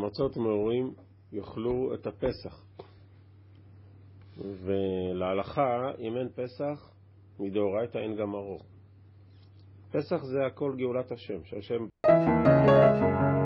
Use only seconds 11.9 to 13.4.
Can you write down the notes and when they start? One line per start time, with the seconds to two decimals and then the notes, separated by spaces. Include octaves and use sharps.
12.04 D#5
12.08 E3 E5
12.26 D#2
12.45 C#3 D#5
12.64 G#3 C#5
12.75 D#5
12.82 G#3 E5
13.01 F#2
13.19 C#3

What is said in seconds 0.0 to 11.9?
מצות מעורים יאכלו את הפסח. ולהלכה, אם אין פסח, מדאורייתא אין גם מרור. פסח זה הכל גאולת השם, שהשם